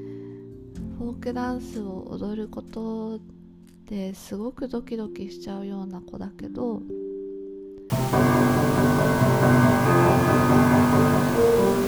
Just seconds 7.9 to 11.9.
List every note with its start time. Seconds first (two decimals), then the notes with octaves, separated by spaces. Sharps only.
7.92 C3
8.13 G1
8.34 G1
8.56 G1
8.77 G1
8.98 G1
9.21 C3
9.42 G1
9.63 C3
9.85 F2
10.06 G1
10.28 G1
10.49 G1
10.71 G1
10.92 G1
11.13 G1
11.34 A#3
11.57 G3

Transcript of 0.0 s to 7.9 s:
フォークダンスを踊ることですごくドキドキしちゃうような子だけど